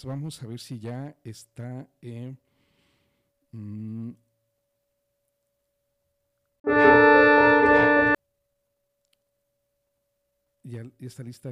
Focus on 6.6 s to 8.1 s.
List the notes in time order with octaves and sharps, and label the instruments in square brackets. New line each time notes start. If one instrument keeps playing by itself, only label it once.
[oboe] D4 [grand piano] A4
[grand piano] A4
A#4
C5
A#4
[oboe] D4 [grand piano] A4
[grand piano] A#4
D5